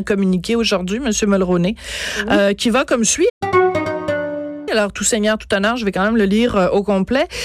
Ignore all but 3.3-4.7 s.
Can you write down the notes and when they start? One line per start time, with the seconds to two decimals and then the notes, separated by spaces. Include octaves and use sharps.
3.42 G4
3.53 F#4
3.75 D#4
3.86 D#4
4.08 D4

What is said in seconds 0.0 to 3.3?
communiqué aujourd'hui, M. Mulroney, euh, qui va comme suit.